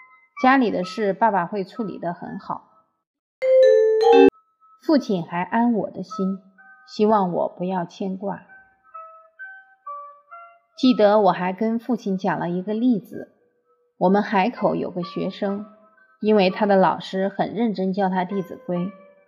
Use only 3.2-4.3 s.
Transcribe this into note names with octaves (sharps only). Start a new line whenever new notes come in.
C5
A4
A#4 G5 G#5
C#4 G4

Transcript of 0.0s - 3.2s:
家里的事爸爸会处理得很好。”